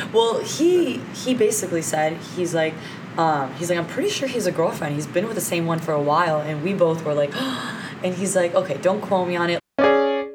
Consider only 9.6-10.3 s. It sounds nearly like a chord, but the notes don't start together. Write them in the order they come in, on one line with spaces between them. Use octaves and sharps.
C#4 D5 G#4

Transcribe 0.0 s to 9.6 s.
Well, he he basically said he's like, um, he's like I'm pretty sure he's a girlfriend. He's been with the same one for a while, and we both were like, and he's like, okay, don't quote me on it.